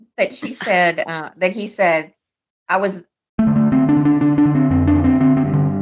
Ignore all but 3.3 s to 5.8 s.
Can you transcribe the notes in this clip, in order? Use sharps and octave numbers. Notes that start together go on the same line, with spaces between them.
A3
D3
A3
D3 C4
D4
D3
D4
D3 D4
D4
D3
C4
F2 C4
D4
D3
C4
D3 C4
C4
G2
D3